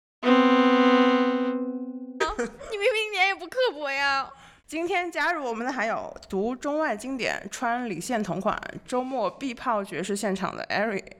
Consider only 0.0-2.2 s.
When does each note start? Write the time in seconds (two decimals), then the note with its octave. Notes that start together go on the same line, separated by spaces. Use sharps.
0.22 B3 C4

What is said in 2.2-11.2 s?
你明明一点也不刻薄呀。今天加入我们的还有读中外经典、穿李现同款、周末必泡爵士现场的艾瑞。